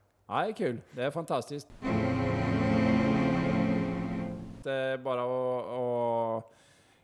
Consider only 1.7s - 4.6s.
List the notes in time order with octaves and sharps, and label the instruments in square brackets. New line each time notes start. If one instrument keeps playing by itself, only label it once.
[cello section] E2 A2 C#3 F3 C4